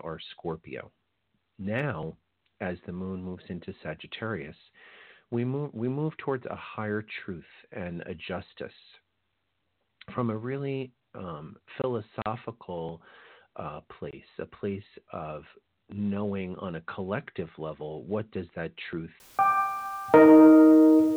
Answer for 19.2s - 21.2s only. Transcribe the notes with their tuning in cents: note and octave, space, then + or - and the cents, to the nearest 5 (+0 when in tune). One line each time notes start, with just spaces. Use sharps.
G5 +0 D6 +15
D#4 +20 A#4 +0 D#5 +0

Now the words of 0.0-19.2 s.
are Scorpio. Now, as the moon moves into Sagittarius, we move, we move towards a higher truth and a justice from a really um, philosophical uh, place, a place of knowing on a collective level what does that truth